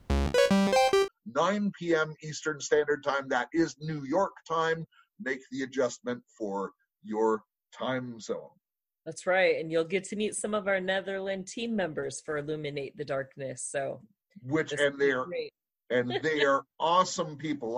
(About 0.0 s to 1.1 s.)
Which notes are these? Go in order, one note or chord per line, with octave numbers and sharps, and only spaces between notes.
C#2
B4 C#5
G3
C5 G5
G4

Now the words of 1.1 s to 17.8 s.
9 p.m. Eastern Standard Time. That is New York time. Make the adjustment for your time zone. That's right. And you'll get to meet some of our Netherland team members for Illuminate the Darkness. So Which and will they are and they are awesome people.